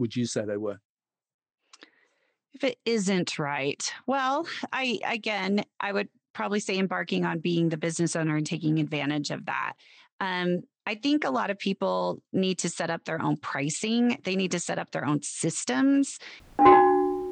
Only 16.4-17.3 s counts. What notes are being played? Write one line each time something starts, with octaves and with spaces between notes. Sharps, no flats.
D4
F#4
D#4